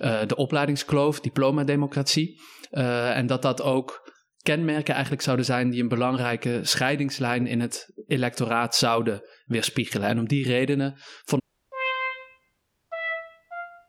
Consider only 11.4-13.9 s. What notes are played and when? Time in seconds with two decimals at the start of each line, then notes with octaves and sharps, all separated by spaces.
11.73 C5
12.92 E5
13.51 F5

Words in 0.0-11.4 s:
de opleidingskloof, diploma-democratie. en dat dat ook kenmerken eigenlijk zouden zijn die een belangrijke scheidingslijn in het electoraat zouden weerspiegelen. En om die redenen vond